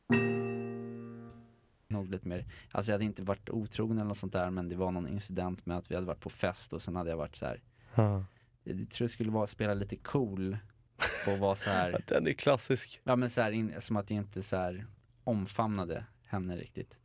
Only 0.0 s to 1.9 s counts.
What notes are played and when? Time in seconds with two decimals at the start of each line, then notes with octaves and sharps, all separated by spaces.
0.10 A#2 G4 A#6 E7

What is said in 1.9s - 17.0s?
nog lite mer, alltså jag hade inte varit otrogen eller något sånt där men det var någon incident med att vi hade varit på fest och sen hade jag varit så här. Ja. jag tror det skulle vara spela lite cool och vara så här, Den är klassisk. ja men så här, in, som att jag inte så här omfamnade henne riktigt.